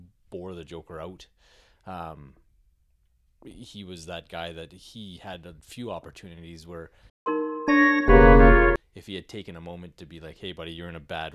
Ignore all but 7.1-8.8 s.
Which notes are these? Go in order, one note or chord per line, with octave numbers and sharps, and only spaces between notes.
D#4 A#4 C6
D4 C#5 A5 A#6
E1 C#3 A#3 G4 B4 C#5 F#5
F4 C#5